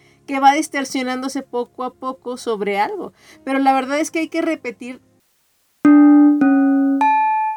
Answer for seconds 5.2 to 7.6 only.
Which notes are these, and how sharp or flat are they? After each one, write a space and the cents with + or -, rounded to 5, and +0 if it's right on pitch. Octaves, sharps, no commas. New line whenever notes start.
D4 -5
C#4 -15
A5 -20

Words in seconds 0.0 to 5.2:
que va distorsionándose poco a poco sobre algo. Pero la verdad es que hay que repetir